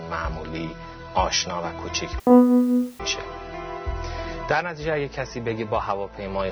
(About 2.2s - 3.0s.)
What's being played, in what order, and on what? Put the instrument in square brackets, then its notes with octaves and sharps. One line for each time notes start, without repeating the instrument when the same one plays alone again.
[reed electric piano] B3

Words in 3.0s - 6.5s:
میشه. در نتیجه اگه کسی بگی با هواپیمای